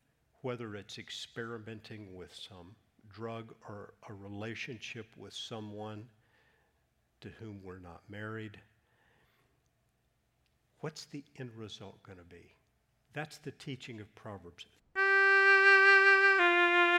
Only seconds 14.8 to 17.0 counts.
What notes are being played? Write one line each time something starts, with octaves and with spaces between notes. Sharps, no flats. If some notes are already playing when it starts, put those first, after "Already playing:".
G4
F4